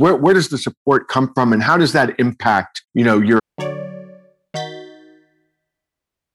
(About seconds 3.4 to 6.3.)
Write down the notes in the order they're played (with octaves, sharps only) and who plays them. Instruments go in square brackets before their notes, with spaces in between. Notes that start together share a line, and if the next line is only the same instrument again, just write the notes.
[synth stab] D3 F#3 C#5 D5
D#3 D#4 F#4 G6 A6 B6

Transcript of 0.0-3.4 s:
Where, where does the support come from and how does that impact, you know, your